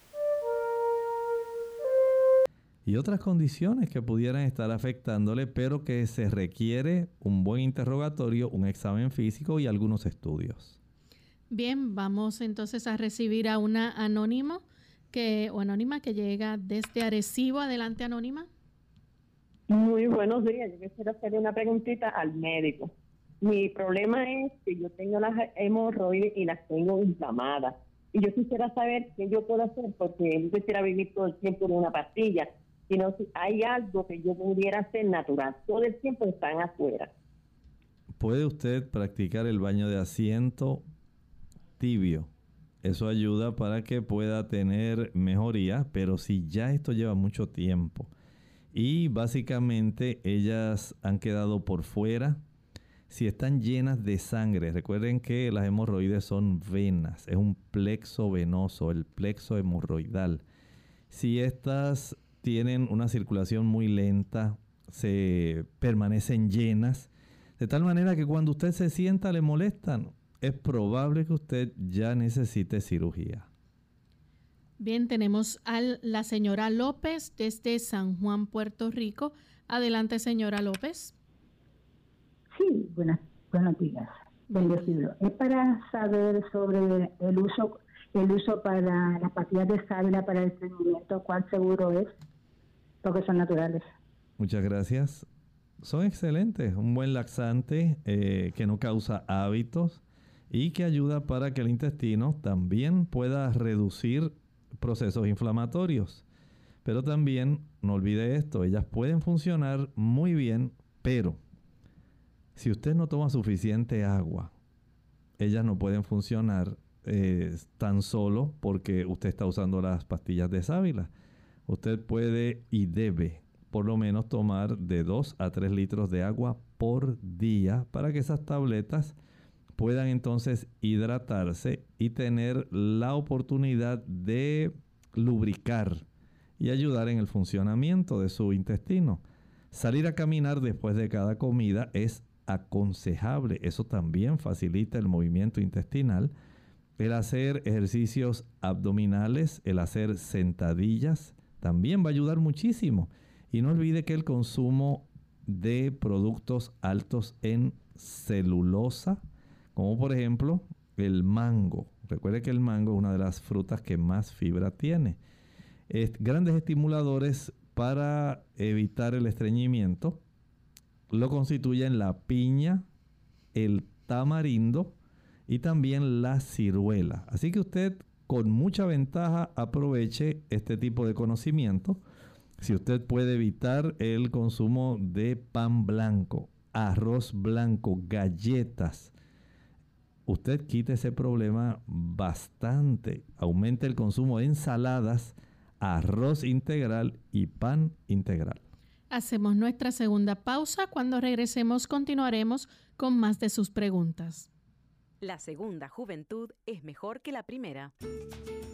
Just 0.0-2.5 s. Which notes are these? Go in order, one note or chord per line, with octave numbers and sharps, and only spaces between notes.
D5
A#4
D5
C5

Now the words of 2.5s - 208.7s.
y otras condiciones que pudieran estar afectándole, pero que se requiere un buen interrogatorio, un examen físico y algunos estudios. Bien, vamos entonces a recibir a una anónima que, o anónima que llega desde Arecibo. Adelante, anónima. Muy buenos días. Yo quisiera hacerle una preguntita al médico. Mi problema es que yo tengo las hemorroides y las tengo inflamadas. Y yo quisiera saber qué yo puedo hacer porque no quisiera vivir todo el tiempo en una pastilla, sino si hay algo que yo pudiera hacer natural. Todo el tiempo están afuera. ¿Puede usted practicar el baño de asiento tibio? Eso ayuda para que pueda tener mejoría, pero si ya esto lleva mucho tiempo, y básicamente ellas han quedado por fuera. Si están llenas de sangre, recuerden que las hemorroides son venas, es un plexo venoso, el plexo hemorroidal. Si estas tienen una circulación muy lenta, se permanecen llenas, de tal manera que cuando usted se sienta le molestan, es probable que usted ya necesite cirugía. Bien, tenemos a la señora López desde San Juan, Puerto Rico. Adelante, señora López. Sí, buenas, buenos días. Bendecido. Es para saber sobre el uso el uso para las pastillas de sábila para el estreñimiento, cuál seguro es, porque son naturales. Muchas gracias. Son excelentes, un buen laxante eh, que no causa hábitos y que ayuda para que el intestino también pueda reducir procesos inflamatorios. Pero también, no olvide esto, ellas pueden funcionar muy bien, pero si usted no toma suficiente agua, ellas no pueden funcionar eh, tan solo porque usted está usando las pastillas de sábila. Usted puede y debe por lo menos tomar de 2 a 3 litros de agua por día para que esas tabletas puedan entonces hidratarse y tener la oportunidad de lubricar y ayudar en el funcionamiento de su intestino. Salir a caminar después de cada comida es aconsejable. Eso también facilita el movimiento intestinal. El hacer ejercicios abdominales, el hacer sentadillas, también va a ayudar muchísimo. Y no olvide que el consumo de productos altos en celulosa, como por ejemplo el mango. Recuerde que el mango es una de las frutas que más fibra tiene. grandes estimuladores para evitar el estreñimiento lo constituyen la piña, el tamarindo y también la ciruela. Así que usted con mucha ventaja aproveche este tipo de conocimiento. Si usted puede evitar el consumo de pan blanco, arroz blanco, galletas, usted quite ese problema bastante. Aumente el consumo de ensaladas, arroz integral y pan integral. Hacemos nuestra segunda pausa. Cuando regresemos continuaremos con más de sus preguntas. La segunda juventud es mejor que la primera.